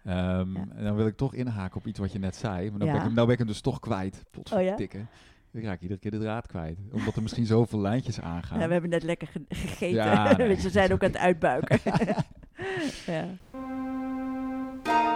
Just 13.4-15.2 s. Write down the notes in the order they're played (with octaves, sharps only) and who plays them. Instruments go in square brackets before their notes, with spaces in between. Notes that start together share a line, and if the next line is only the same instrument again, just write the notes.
[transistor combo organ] C4
[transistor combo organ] A#3 A4 D#6 [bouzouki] D#4 F5 A#5